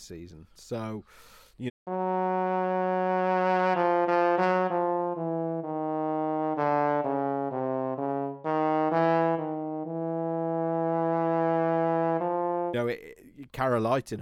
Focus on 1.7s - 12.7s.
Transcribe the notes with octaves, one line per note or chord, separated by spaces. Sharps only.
F#3
F3
F3
F#3
F3
E3
D#3
D3
C#3
C3
C#3
D#3
E3
D#3
E3
F3